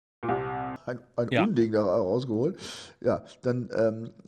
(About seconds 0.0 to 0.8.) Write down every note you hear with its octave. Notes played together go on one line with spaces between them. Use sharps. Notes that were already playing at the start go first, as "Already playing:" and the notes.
A#2
C2 C3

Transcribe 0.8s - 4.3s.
ein, ein ja. Unding da rausgeholt. Ja, dann, ähm,